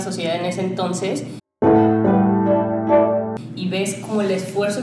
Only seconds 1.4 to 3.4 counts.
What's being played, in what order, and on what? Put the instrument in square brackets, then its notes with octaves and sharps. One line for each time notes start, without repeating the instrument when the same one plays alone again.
[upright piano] A2 A3 [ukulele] B4 F#5 B5
[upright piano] G3 [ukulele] B4 F#5 B5
[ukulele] E4 A4 D5
E4 A4 D5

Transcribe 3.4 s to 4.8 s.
y ves como el esfuerzo